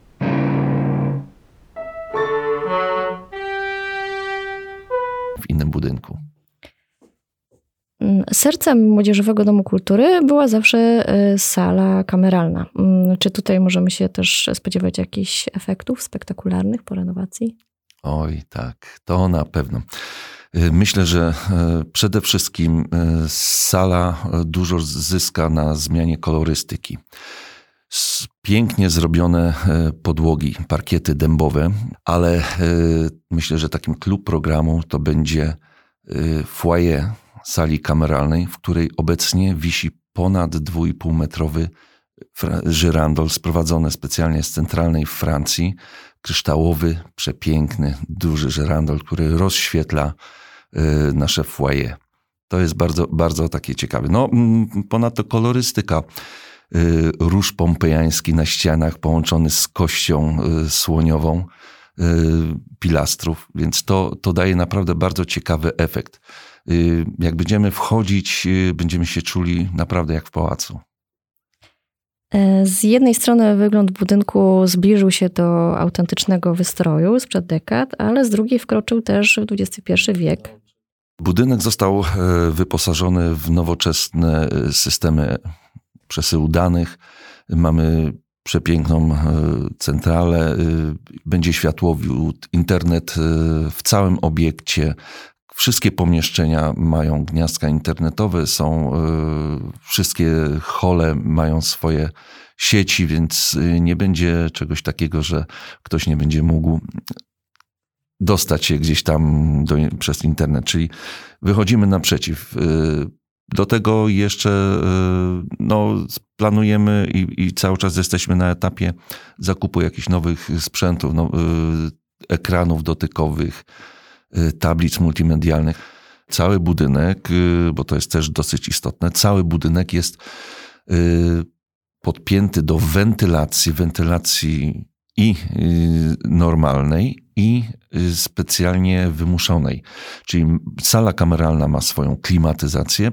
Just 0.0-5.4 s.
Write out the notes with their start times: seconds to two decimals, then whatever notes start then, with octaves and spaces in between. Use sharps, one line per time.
0.21 C#3 G3 A#3 C#4 D#4
1.76 E5
2.14 D3 A4 C#6 A6
2.67 F#3
3.33 G4
4.91 B4